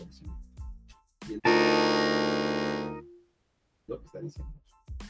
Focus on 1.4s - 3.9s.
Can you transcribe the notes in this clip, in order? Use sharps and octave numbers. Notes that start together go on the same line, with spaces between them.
D2 D#4 F4 A#4 A5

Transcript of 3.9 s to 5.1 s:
lo que está diciendo.